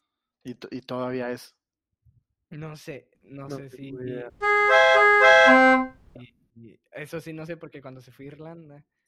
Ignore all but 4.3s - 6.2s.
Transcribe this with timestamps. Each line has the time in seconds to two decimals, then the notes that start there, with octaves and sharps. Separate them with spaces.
4.42 G#4
4.68 C5 E5 G#5
4.95 G#4
5.21 C5 E5 G#5
5.47 C4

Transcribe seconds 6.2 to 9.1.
y- eso sí no sé porque cuando se fue a Irlanda